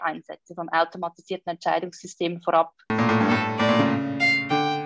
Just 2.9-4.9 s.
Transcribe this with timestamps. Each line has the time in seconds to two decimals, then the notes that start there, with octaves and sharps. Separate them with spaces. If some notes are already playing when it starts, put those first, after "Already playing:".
Already playing: A2
2.98 A#2
3.09 A2
3.21 G2
3.29 A2 A4
3.59 A2 D5
3.69 A#2
3.79 C#3
4.20 F5
4.50 D3 G5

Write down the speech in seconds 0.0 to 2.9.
Einsätze von automatisierten Entscheidungssystemen vorab